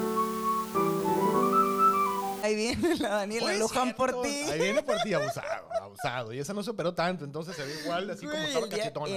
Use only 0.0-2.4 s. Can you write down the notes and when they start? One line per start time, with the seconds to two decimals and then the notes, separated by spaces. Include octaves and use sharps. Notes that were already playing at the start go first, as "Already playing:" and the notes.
Already playing: F#3 A3
0.16 C#6
0.74 E3 G3 D6
0.99 E3
1.04 F#3 A5
1.16 G3 B5
1.25 A3
1.33 G3 B3 C#6
1.42 D6
1.53 E6
1.63 D6
1.78 E6
1.92 D6
2.06 B5
2.22 G5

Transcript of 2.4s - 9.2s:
Ahí viene la Daniela Pues Luján cierto, por ti. Ahí viene por ti, abusado, abusado. Y esa no se operó tanto, entonces se ve igual, así como estaba el, día, cachetona.